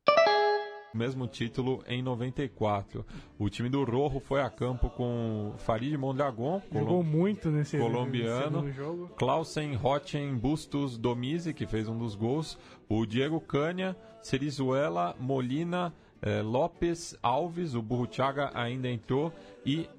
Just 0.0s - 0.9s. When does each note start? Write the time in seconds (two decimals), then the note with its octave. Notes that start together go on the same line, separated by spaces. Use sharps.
0.08 D5
0.17 E5
0.27 G#4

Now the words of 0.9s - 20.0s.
mesmo título em 94. O time do Rojo foi a campo com Farid Mondragon, Jogou muito nesse colombiano, nesse jogo. Clausen Rochen Bustos Domizi, que fez um dos gols, o Diego Cândia, Cerizuela, Molina, eh, Lopes Alves, o Burruchaga ainda entrou, e